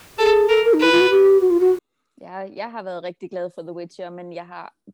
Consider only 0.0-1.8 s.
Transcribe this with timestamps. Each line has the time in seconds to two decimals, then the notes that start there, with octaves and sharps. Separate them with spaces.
0.18 G#4 A4
0.49 A4 A#4
0.64 A#4
0.73 D#4
0.80 E4 B4
0.92 F4
1.01 F#4
1.10 G4
1.41 F#4
1.50 F4
1.60 F#4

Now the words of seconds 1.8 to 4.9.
Ja, jeg har været rigtig glad for The Witcher, men jeg har